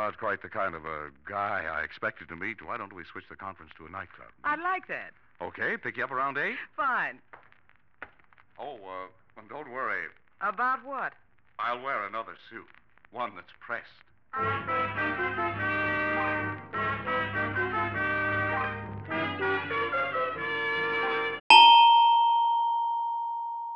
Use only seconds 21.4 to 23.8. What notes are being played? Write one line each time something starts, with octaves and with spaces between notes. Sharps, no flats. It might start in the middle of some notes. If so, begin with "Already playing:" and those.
A5 A#5 G7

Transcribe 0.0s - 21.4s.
not quite the kind of a guy I expected to meet, why don't we switch the conference to a nightclub? I'd like that. Okay, pick you up around 8? Fine. Oh, uh, and don't worry. About what? I'll wear another suit. One that's pressed.